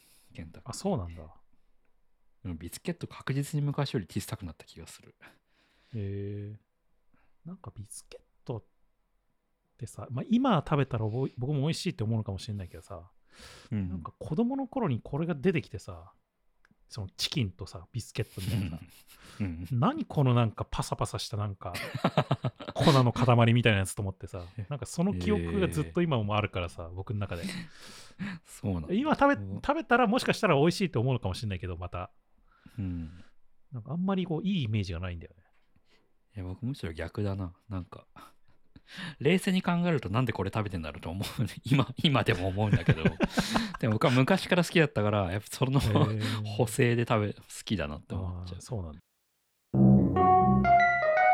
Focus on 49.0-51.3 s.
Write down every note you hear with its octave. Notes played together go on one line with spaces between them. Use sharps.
C2
F#2
F#4
C2
F5
B6
D#5
F#5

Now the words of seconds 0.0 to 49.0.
ケンタッキー。あ、そうなんだ。でもビスケット確実に昔より小さくなった気がする。へえなんかビスケットってさ、まあ、今食べたらぼ僕も美味しいって思うのかもしれないけどさ、うんなんか子供の頃にこれが出てきてさ、そのチキンとさ、ビスケットみたいなさ、うん。何このなんかパサパサしたなんか粉の塊みたいなやつと思ってさ、なんかその記憶がずっと今もあるからさ、僕の中で。そうなんだ。今食べうん食べたらもしかしたら美味しいって思うのかもしれないけど、また、うん。なんかあんまりこういいイメージがないんだよね。いや、僕むしろ逆だな。なんか、冷静に考えるとなんでこれ食べてんだろうと思う。今、今でも思うんだけど。でも僕は昔から好きだったから、やっぱその補正で食べ、好きだなって思っちゃあーそうなんだ。